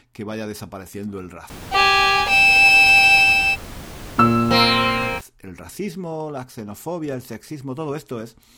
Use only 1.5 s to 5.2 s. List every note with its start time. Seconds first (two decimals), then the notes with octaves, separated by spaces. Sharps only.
1.73 G4 G#5
2.29 G5 E7
4.18 A#2 E6
4.51 A#3 C4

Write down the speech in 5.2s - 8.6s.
el racismo, la xenofobia, el sexismo, todo esto es,